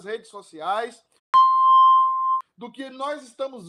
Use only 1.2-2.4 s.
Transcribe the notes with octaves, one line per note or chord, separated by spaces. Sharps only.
C6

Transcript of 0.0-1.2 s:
redes sociais,